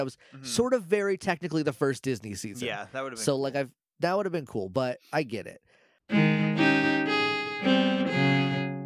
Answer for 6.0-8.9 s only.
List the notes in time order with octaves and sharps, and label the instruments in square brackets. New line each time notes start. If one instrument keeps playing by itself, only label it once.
[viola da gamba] D#3 G#3
C#4 D#4 G4
G#4
G3 B3 C4
C#3 F#3 G#4